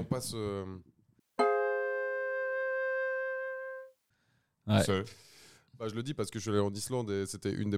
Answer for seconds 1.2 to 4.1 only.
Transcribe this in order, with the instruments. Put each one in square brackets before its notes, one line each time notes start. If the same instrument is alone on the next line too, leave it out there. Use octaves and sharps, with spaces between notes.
[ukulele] G#4 F5 [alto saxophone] C5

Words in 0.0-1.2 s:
ont pas ce.